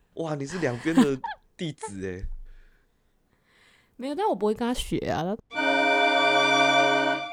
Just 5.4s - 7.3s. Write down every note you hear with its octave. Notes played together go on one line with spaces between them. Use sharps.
C#3 D#4 F5 D6 F#6